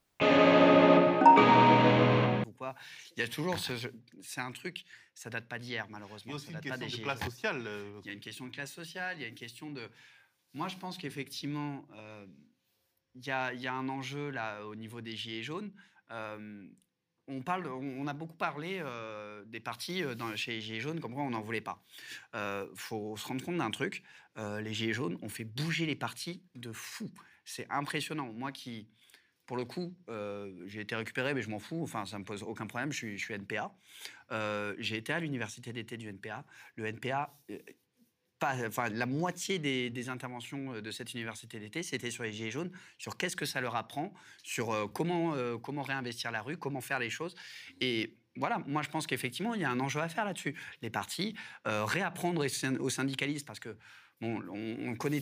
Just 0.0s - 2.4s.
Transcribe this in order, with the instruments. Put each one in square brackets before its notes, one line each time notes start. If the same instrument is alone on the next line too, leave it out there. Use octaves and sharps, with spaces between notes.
[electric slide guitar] F3 B3 D4 [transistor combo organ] C#4 G#4 D#5
[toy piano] C#4 A#5
[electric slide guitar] B2 F#3 G#3 [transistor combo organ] B3 D#4 [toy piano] G#4 D#6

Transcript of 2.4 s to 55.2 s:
ou quoi. Il y a toujours ce, c'est un truc, ça date pas d'hier malheureusement. Il y a aussi ça une date question de classe sociale. euh, Il y a une question de classe sociale, il y a une question de. Moi, je pense qu'effectivement, euh, il y, a, un enjeu là au niveau des gilets jaunes. Euh, on, parle, on a beaucoup parlé euh, des partis euh, dans, chez les Gilets jaunes, comme quoi on n'en voulait pas. Il faut se rendre compte d'un truc les Gilets jaunes ont fait bouger les partis de fou. C'est impressionnant. Moi qui, pour le coup, j'ai été récupéré, mais je m'en fous. Enfin, ça me pose aucun problème. Je suis, NPA. J'ai été à l'université d'été du NPA. Le NPA. Pas, enfin, la moitié des, des interventions euh, de cette université d'été, c'était sur les Gilets jaunes, sur qu'est-ce que ça leur apprend, sur euh, comment, euh, comment réinvestir la rue, comment faire les choses. Et voilà, moi je pense qu'effectivement, il y a un enjeu à faire là-dessus. Les partis, euh, réapprendre aux syn- aux syndicalistes, parce que Bon, on, on connaît